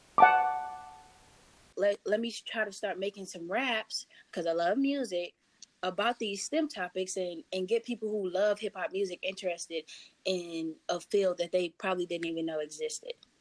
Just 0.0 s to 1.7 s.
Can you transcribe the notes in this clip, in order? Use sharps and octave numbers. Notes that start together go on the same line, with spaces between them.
F#5 A5 D6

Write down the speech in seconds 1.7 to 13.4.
Let, let me try to start making some raps because I love music about these STEM topics and, and get people who love hip hop music interested in a field that they probably didn't even know existed.